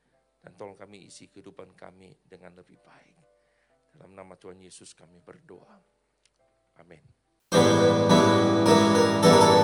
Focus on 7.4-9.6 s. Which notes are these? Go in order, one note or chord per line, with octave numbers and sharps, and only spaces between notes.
A1 G2 E3 G#3 B3 C5
A1 G2 E3 G#3 B3
A1 G2 E3 G#3 B3 A#4
A#4
A1 G2 E3 G#3 B3 A4
A#4
A4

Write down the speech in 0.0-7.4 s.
dan tolong kami isi kehidupan kami dengan lebih baik. Dalam nama Tuhan Yesus kami berdoa. Amin.